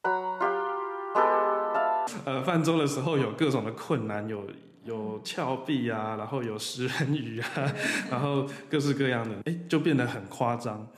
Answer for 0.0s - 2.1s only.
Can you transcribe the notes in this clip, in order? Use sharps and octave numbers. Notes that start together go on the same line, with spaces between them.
F#3 F#5 A#5 B5
F4 G4 F5 G5
G#3 B3 G4 A4
E5 F5 A5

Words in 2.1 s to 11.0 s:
呃，泛舟的时候有各种的困难，有有峭壁啊，然后有食人鱼啊，然后各式各样的，哎，就变得很夸张。